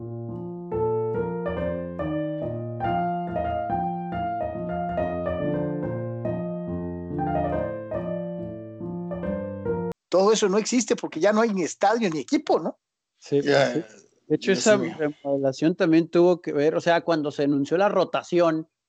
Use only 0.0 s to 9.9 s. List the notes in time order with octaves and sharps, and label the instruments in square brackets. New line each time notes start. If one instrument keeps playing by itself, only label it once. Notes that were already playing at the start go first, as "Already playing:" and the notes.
Already playing: [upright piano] A#2
F3
A#2 A4
F3 A#4
D5
F2 C5
D#3 D5
A#2 D#5
G5
F3 F5
A2 F5
D#5
F5
F3 G5
A2 F5
D#5
F3
F5
F5
F2 D#5
D5
D3 F3
C5
A#2 C5
F3 D#5
F2
D3 F3
G5
F5
D#5
D5
A2 C5
D#5
F3 D5
A2
F3
D5
G2 C5
F3 A#4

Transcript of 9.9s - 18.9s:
todo eso no existe porque ya no hay ni estadio ni equipo, ¿no? Sí, sí. De hecho, esa remodelación también tuvo que ver, o sea, cuando se anunció la rotación